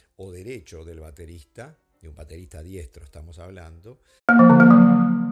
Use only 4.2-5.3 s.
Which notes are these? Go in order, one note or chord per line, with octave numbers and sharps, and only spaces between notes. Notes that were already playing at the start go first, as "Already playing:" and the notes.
A#3
F3
D3
A#3
F#3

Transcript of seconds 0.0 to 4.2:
o derecho del baterista, de un baterista diestro estamos hablando,